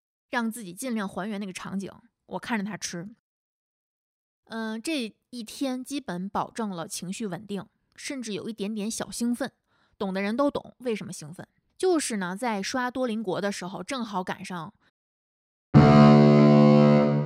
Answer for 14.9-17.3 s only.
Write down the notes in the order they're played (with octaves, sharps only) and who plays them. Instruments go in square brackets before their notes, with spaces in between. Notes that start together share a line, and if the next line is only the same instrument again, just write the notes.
[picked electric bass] D3 A3